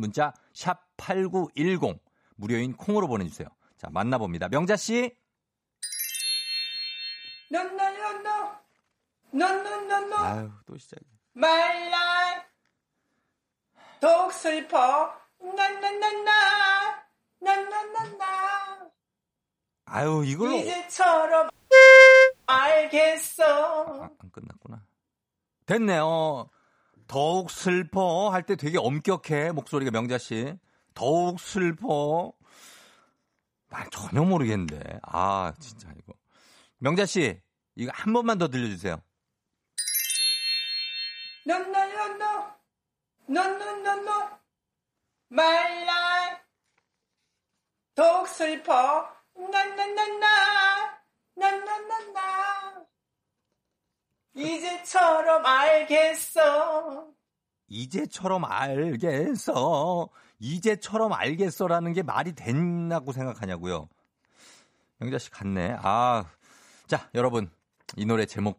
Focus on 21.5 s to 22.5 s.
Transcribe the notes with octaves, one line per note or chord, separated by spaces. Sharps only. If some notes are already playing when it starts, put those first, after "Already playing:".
C5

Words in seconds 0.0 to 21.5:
문자 샵8910 무료인 콩으로 보내주세요. 자 만나봅니다. 명자 씨. 노노노노 노노노노 아유 또 시작. 말라 독 슬퍼 나나나나 나나나나 아유 이걸로 이제처럼